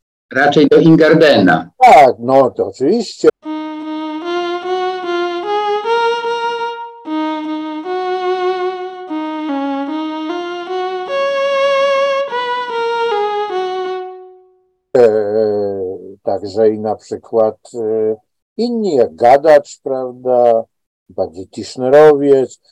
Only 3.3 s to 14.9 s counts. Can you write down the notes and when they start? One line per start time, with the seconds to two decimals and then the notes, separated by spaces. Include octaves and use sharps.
3.45 D#4
3.85 D#4
4.25 F4
4.65 F#4
5.06 F4
5.46 G#4
5.87 A#4
6.27 A#4
7.08 D#4
7.48 D#4
7.88 F#4
9.10 D#4
9.49 C#4
9.90 D#4
10.29 F4
10.70 F#4
11.11 C#5
12.31 B4
12.72 A#4
13.11 G#4
13.53 F#4